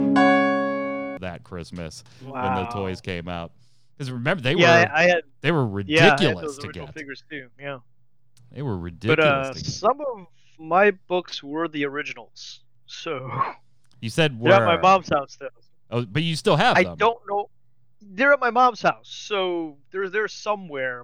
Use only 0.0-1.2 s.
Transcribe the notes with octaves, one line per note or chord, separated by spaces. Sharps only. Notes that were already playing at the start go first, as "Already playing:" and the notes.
Already playing: C#3 G#3 C#4
C#5 F#5